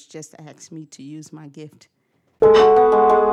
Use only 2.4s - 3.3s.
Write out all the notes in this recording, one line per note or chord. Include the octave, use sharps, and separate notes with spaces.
G#3 A4
F#4
B3
G#3
G#3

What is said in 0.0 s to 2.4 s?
just asked me to use my gift."